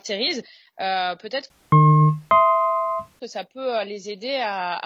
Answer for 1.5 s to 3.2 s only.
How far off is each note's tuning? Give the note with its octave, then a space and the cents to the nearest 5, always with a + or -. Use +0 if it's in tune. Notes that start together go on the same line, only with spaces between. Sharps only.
D#3 -40 C6 +45
E5 +0 C6 -5 D#6 +10